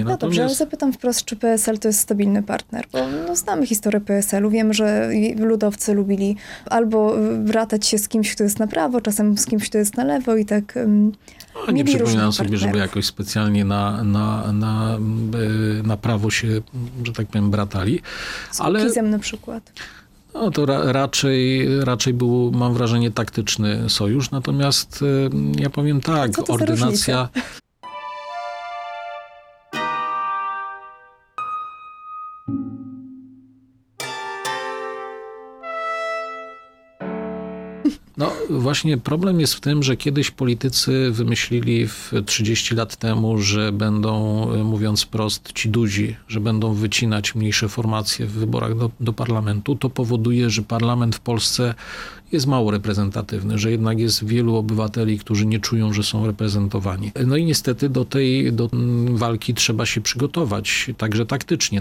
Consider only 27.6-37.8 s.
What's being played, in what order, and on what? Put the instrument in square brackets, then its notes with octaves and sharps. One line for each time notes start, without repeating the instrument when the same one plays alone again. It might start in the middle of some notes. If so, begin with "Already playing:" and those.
[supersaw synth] D5 A5 [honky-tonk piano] B5
[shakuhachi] F5
[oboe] G4 [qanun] B4 D#5 A#5
[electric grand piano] D#6
[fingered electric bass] A2 C4 C#4
[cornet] G4 [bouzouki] A#4 A5
[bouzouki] C4 A4
[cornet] E5
[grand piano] D2 F#3 A3